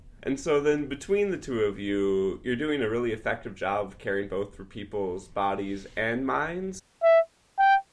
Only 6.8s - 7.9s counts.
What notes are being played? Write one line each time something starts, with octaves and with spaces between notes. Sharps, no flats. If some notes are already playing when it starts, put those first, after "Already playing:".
E5
G5